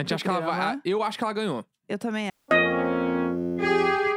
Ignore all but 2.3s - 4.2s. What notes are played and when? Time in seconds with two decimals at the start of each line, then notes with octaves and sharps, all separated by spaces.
2.51 F2 A#3 C4 C#4 D#5
3.61 G4 G#4